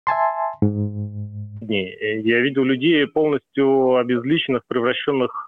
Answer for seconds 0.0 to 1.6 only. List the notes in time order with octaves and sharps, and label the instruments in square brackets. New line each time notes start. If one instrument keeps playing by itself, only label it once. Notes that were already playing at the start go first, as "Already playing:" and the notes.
[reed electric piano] E5 G#5 A5 C6
G#2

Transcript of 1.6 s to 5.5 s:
дни. Я видел людей полностью обезличенных, превращенных